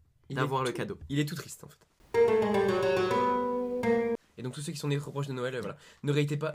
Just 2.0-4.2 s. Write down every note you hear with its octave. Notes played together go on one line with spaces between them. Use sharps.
A#3
A3
G#3
G3
F#3
F#3
F#3
B3
A#3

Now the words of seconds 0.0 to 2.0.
d'avoir le cadeau. Il est tout triste en fait.